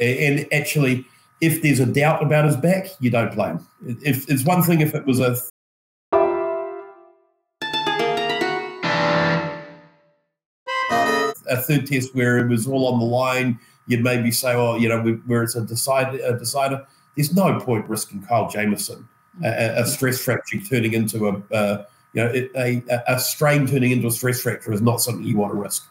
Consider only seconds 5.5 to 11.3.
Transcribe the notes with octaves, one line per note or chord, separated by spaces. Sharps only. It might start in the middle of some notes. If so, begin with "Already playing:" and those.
F4 G4 E5 B5 D6
A5
A5
G#4
A#3
A#5
B5
F#4
E3 D4
C5 B5
A#2 C#3 A#3 D#4 D#5
A4 B5